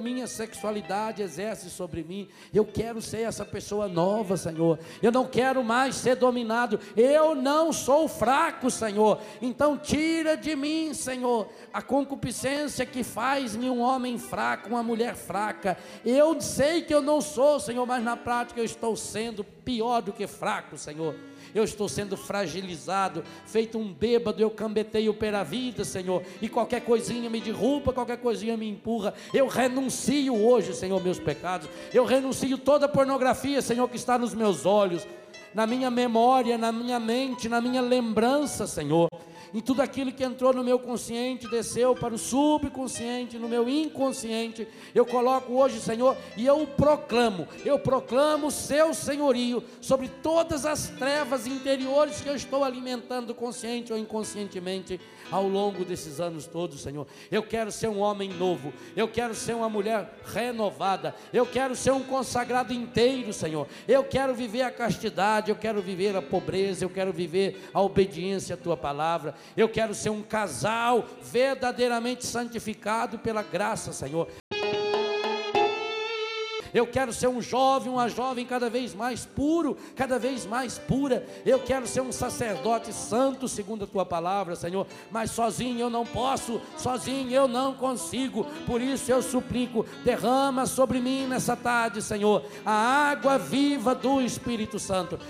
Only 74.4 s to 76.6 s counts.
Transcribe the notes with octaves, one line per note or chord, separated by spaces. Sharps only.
G#4
G#3
G#4
A3
A3
F4 G#4 A4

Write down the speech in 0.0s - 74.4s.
minha sexualidade exerce sobre mim. Eu quero ser essa pessoa nova, Senhor. Eu não quero mais ser dominado. Eu não sou fraco, Senhor. Então tira de mim, Senhor, a concupiscência que faz-me um homem fraco, uma mulher fraca. Eu sei que eu não sou, Senhor, mas na prática eu estou sendo pior do que fraco, Senhor eu estou sendo fragilizado, feito um bêbado, eu cambeteio pela vida, Senhor, e qualquer coisinha me derruba, qualquer coisinha me empurra. Eu renuncio hoje, Senhor, meus pecados, eu renuncio toda a pornografia, Senhor, que está nos meus olhos, na minha memória, na minha mente, na minha lembrança, Senhor em tudo aquilo que entrou no meu consciente, desceu para o subconsciente, no meu inconsciente. Eu coloco hoje, Senhor, e eu proclamo, eu proclamo o seu senhorio sobre todas as trevas interiores que eu estou alimentando consciente ou inconscientemente ao longo desses anos todos, Senhor. Eu quero ser um homem novo, eu quero ser uma mulher renovada, eu quero ser um consagrado inteiro, Senhor. Eu quero viver a castidade, eu quero viver a pobreza, eu quero viver a obediência à tua palavra. Eu quero ser um casal verdadeiramente santificado pela graça, Senhor.